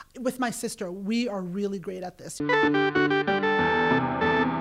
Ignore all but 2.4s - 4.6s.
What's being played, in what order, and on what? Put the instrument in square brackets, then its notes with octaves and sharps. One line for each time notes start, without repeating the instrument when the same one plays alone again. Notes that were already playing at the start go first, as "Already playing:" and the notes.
Already playing: [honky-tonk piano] D3
[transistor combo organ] B4
A4
[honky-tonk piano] D3
[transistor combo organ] G4
[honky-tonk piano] D3 [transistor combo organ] F#4
[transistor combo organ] G4
[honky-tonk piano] G3 [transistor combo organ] G4
[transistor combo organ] A4
[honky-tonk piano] E2
C3
[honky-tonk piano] E2 [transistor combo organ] A4